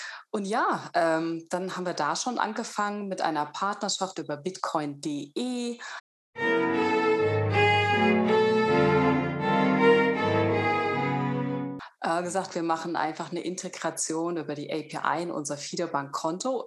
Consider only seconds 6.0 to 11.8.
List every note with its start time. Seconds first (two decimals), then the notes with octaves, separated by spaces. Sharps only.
6.38 C#3 F#3 B3 E4 A#4
6.76 A4
7.14 G#2 D#3 F#3
7.52 G#4
7.89 B2 F#3 A3
8.27 A4
8.65 F2 D3 G3 C4 F4
9.39 D#3 G3 C4 F4 A4
9.78 A#4
10.15 G#2 D#3 F#3 B3 E4 A4
10.53 G#4
10.91 C#3 F#3 B3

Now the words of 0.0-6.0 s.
Und ja, ähm, dann haben wir da schon angefangen mit einer Partnerschaft über bitcoin.de,